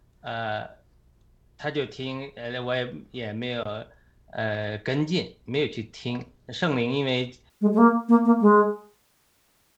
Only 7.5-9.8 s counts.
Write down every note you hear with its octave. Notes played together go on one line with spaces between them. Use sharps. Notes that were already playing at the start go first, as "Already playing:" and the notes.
G#3
G#3
A#3
A#3
A#3
G#3